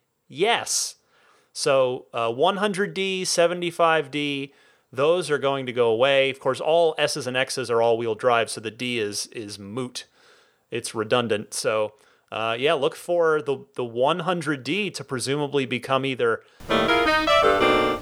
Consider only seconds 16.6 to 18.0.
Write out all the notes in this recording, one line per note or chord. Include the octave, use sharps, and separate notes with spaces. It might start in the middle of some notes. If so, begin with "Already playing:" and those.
A2 D#3 G3 A3 A#3
E4 F4 G#4 A#4
D#4
D5 E5
G2 A4
B2 A#3 C4 D4 D#4 A4